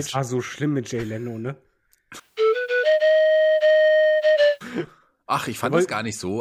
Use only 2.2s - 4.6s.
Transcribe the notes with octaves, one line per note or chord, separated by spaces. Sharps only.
A4
B4
B4
D#5
D#5
D#5
D#5
D5